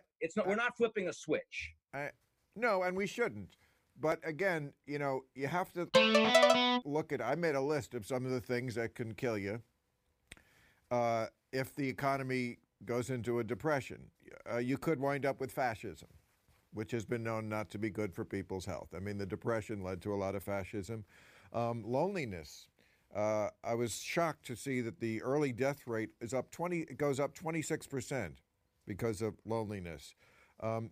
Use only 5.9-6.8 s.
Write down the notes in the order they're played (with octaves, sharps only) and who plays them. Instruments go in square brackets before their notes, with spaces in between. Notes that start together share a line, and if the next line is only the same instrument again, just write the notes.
[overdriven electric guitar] A3 [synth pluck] C5
[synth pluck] D5
[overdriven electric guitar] B3
[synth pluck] E5
D5
E5
[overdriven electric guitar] B3